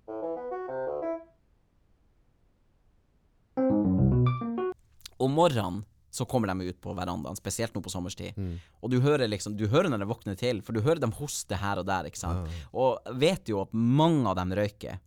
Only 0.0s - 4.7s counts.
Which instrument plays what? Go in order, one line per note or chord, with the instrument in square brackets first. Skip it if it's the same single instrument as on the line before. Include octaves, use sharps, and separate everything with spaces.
[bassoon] A2
E3
B3
F#4
C3
D2
E4
[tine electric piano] C4
G#2
F#2
C2
B2
D6
A#3
F#4